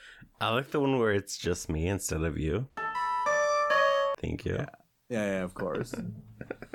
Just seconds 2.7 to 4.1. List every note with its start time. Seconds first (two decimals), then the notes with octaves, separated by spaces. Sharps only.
2.77 A4
2.95 B5
3.26 D5 D6
3.70 C#5 D#5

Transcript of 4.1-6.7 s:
Thank you. Yeah. Yeah, yeah, of course.